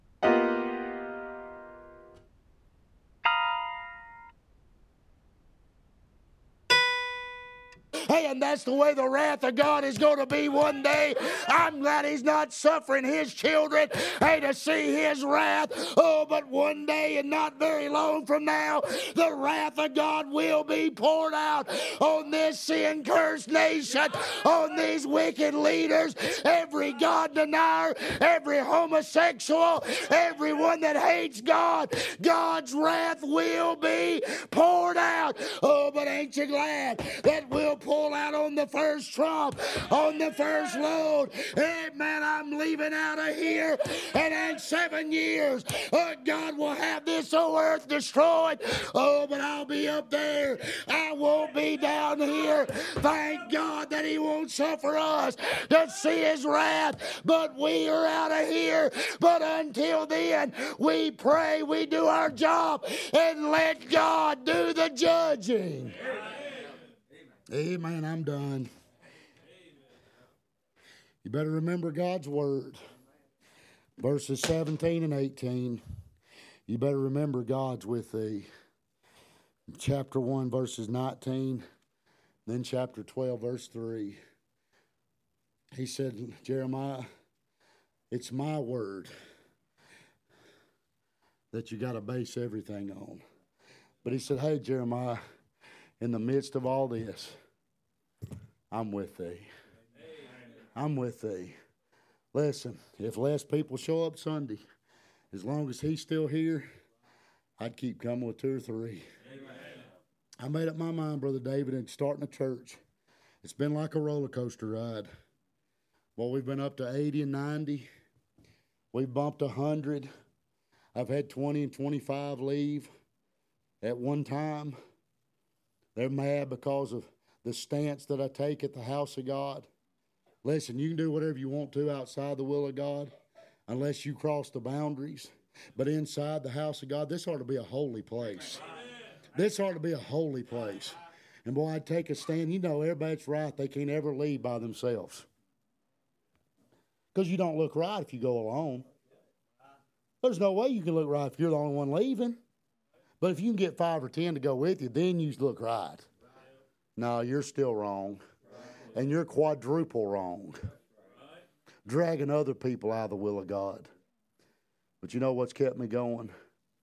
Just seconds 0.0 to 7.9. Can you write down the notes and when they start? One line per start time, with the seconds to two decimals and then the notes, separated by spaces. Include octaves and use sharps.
0.23 A#3 B3 F4 G4 D#5 F#5
3.25 F5 A#5 B5 D#6 F6
6.70 B4